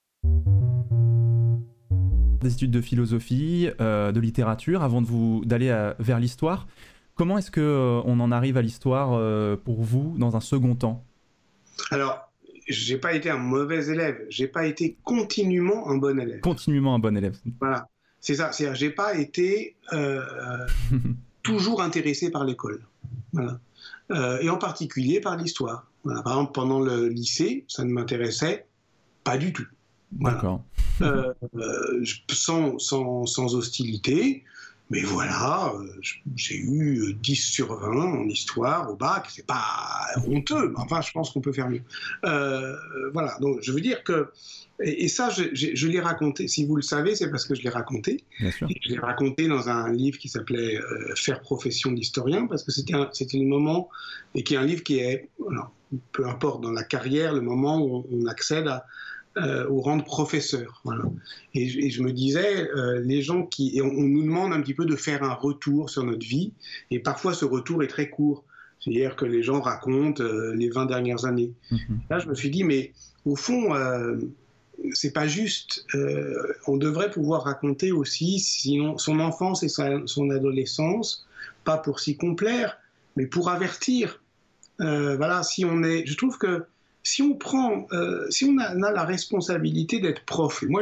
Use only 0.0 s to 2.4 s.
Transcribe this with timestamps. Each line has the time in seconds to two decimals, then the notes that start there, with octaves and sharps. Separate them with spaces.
0.23 D#2
0.46 G2
0.61 B2
0.90 A#2
1.90 F#2
2.11 A#1